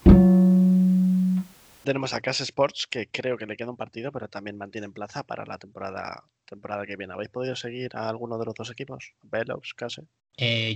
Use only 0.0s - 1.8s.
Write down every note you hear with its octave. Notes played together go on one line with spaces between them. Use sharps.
F#3 F4